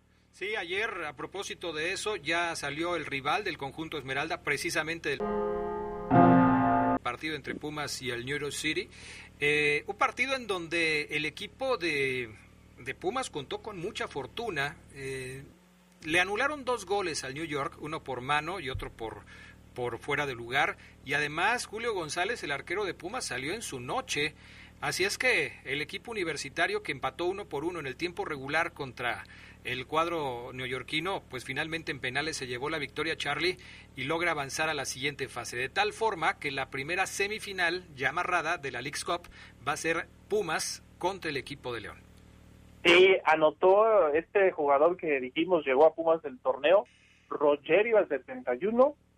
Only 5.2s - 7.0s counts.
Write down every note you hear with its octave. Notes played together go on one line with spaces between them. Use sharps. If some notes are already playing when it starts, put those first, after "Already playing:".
Already playing: F3 G#3
C2 A#2 F3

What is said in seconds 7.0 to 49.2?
partido entre Pumas y el New York City. Eh, un partido en donde el equipo de, de Pumas contó con mucha fortuna. Eh, le anularon dos goles al New York, uno por mano y otro por, por fuera de lugar. Y además Julio González, el arquero de Pumas, salió en su noche. Así es que el equipo universitario que empató uno por uno en el tiempo regular contra el cuadro neoyorquino, pues finalmente en penales se llevó la victoria Charlie y logra avanzar a la siguiente fase. De tal forma que la primera semifinal ya amarrada de la League's Cup va a ser Pumas contra el equipo de León. Sí, anotó este jugador que dijimos llegó a Pumas del torneo, Rogerio al 71